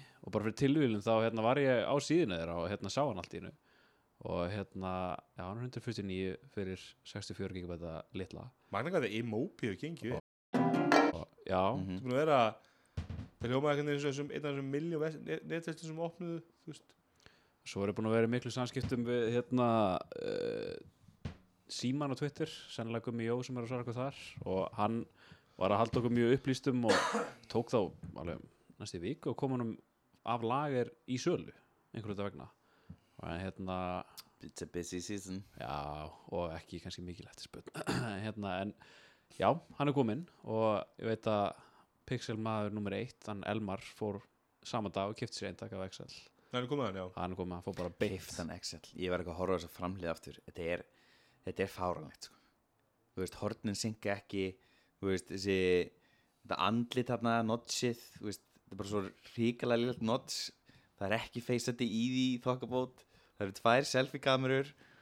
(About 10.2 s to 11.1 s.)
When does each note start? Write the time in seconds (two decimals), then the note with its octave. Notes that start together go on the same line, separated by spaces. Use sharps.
10.54 E2 C3 B3 G4 F5
10.74 D3 F3 C#4 D4
10.92 E4 A#4 C#5 D#5 G5